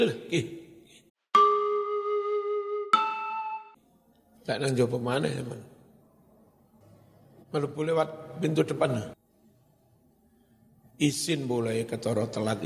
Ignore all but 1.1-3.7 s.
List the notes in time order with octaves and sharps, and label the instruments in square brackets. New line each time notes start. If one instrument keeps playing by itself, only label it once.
[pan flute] G#4 [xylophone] D6
[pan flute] A5 [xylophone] E6